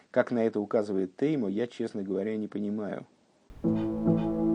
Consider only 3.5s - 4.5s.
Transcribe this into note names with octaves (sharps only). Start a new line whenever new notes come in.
A2 E3
A2 E3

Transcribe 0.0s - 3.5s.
Как на это указывает Теймо, я, честно говоря, не понимаю.